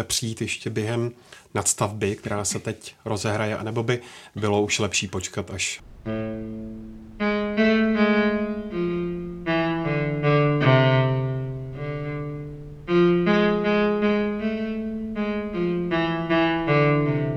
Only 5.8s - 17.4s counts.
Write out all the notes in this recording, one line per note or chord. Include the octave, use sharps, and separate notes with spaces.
A2
G#3
A3
G#3
F3
E3
D3
D3
C3
D3
F3
G#3
G#3
G#3
A3
G#3
F3
E3
E3
D3
C3